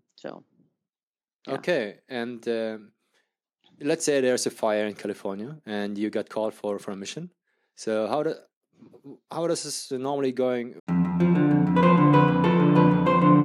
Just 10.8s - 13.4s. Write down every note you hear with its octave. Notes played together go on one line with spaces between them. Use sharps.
F2
F2
F3
D3
F2
F2
B4
F3 C5
D3
F2 B4
F2
F3 A4
D3
F2 B4
F2
F3 C5
D3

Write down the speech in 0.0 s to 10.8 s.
so. Yeah. Okay, and um, let's say there's a fire in California and you got called for for a mission. So how do how does this normally going?